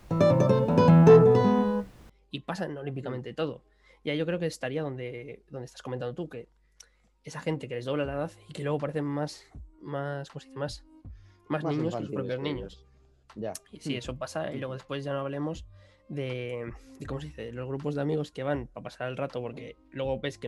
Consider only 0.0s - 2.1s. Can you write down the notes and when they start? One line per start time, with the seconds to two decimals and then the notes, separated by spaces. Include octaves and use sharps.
0.11 E3
0.21 D5
0.30 C3
0.40 D5
0.49 A3 C5
0.68 E2
0.78 B4
0.88 E3
1.06 B2 A4
1.25 B3
1.35 B4
1.44 G#3